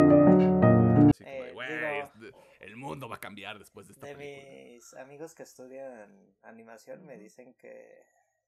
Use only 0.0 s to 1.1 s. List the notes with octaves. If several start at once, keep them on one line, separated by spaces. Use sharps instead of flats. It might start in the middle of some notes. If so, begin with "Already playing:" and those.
Already playing: F2 D3 F3 D#5
D5
F#3
A#2 D#5
D3